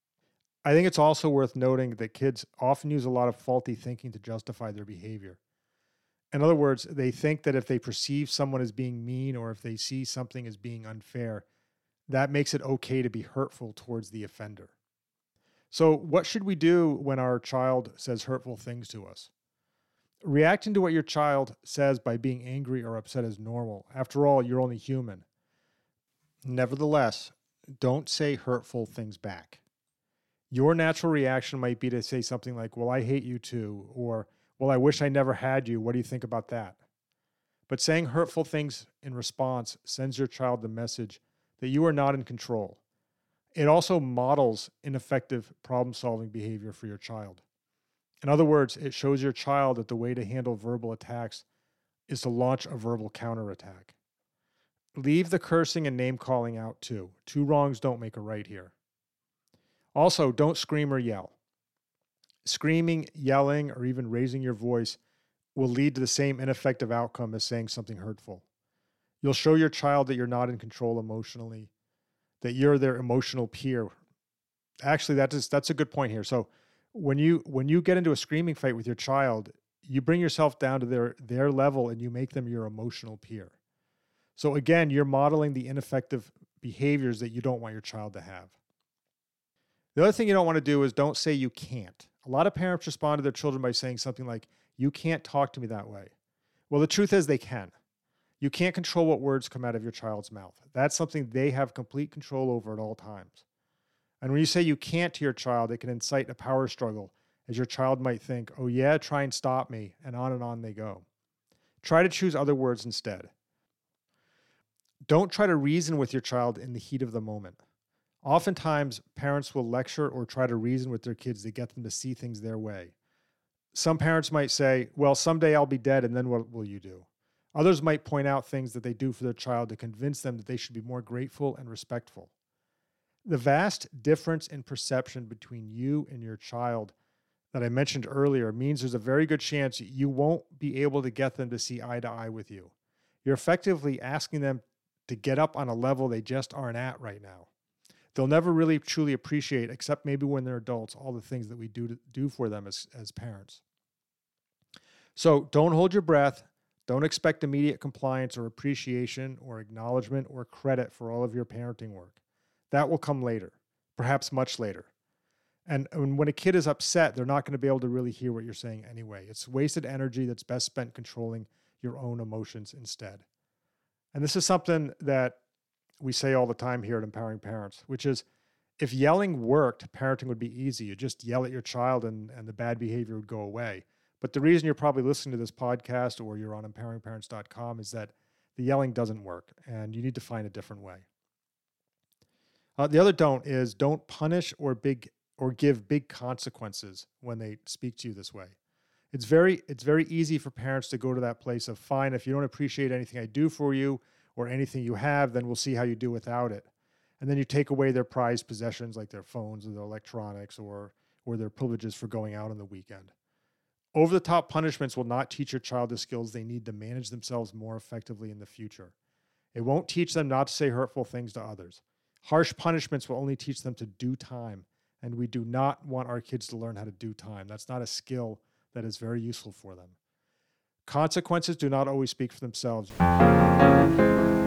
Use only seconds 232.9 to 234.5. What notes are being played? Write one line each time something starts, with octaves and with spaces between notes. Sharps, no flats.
F2
C#3 F3 A#3 C#4
F2
C#3 F3 A#3 C#4
E3
G#3 C4
E3